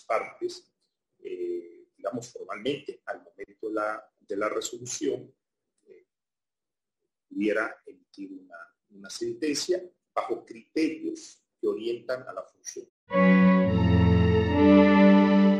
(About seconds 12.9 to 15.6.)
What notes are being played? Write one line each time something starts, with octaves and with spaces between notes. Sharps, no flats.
F#3 C#4 B4 C#5
F2 A2 A4 A#5
G3 D4 A4 B5